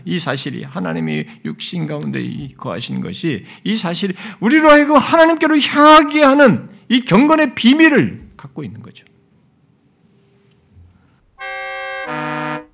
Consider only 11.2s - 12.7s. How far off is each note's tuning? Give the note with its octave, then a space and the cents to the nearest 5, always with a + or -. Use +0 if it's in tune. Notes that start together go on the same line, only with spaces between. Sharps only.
G4 -25 C5 +40
D#3 -35 B3 +0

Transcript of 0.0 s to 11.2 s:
이 사실이 하나님이 육신 가운데 거하신 것이 이 사실이 우리로 하여금 하나님께로 향하게 하는 이 경건의 비밀을 갖고 있는 거죠.